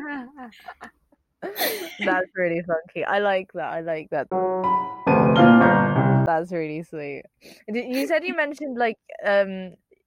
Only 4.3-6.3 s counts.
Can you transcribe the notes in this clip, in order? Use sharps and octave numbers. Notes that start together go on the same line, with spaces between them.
F#3
B5
F1 D2 B4 C5 A5 D#7
A#2 C4 F5 F6 G7
G1 A#5 G6
C2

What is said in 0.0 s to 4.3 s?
That's really funky. I like that. I like that.